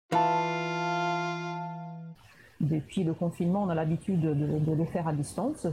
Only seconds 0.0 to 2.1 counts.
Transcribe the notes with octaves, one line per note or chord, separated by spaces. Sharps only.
E3 F4 F5 A5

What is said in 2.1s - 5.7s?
depuis le confinement, on a l'habitude de, de, les faire à distance.